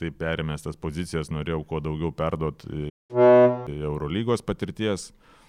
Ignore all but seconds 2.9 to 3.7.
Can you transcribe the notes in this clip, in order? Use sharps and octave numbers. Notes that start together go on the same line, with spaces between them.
B2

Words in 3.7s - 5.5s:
Eurolygos patirties,